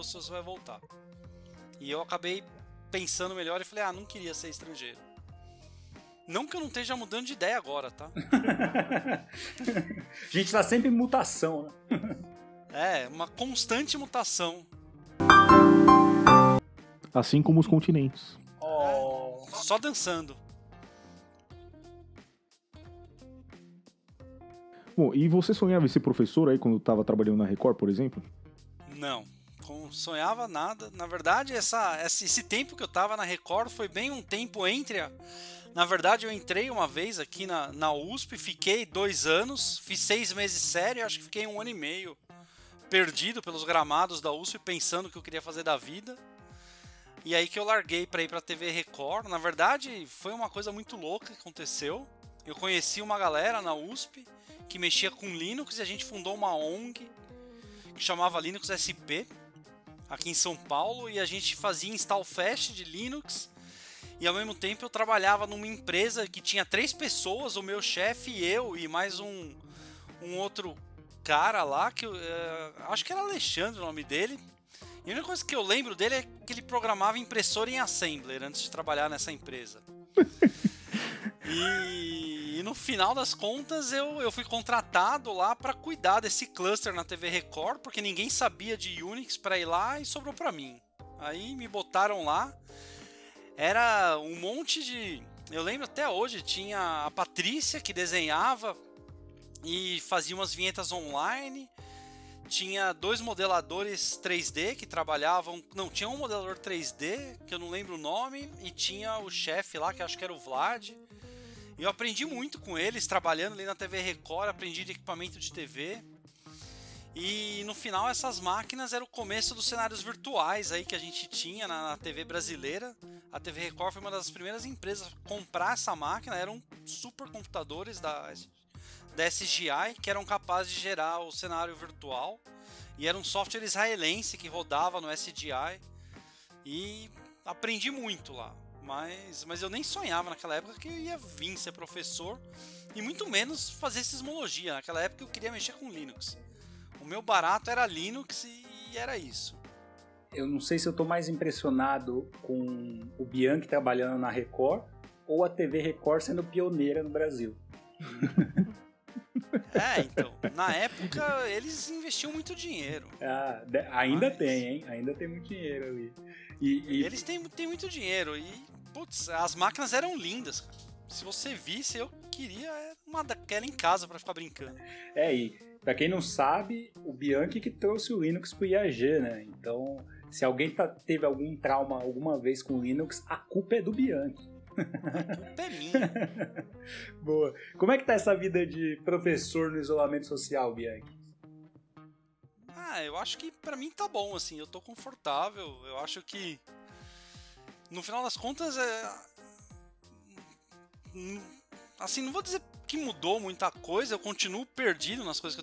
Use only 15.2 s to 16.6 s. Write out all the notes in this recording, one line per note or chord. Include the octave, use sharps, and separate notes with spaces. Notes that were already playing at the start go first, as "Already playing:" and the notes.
Already playing: G2 E3 G3 C4
D6 G6
A2 E3 G3 D4 C6 E6
G5 C6
C3 G3 C4 A5 D6